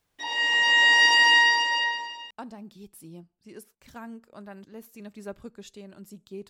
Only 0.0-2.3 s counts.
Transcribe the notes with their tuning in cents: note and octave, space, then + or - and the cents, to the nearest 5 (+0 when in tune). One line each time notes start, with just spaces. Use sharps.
A#5 +20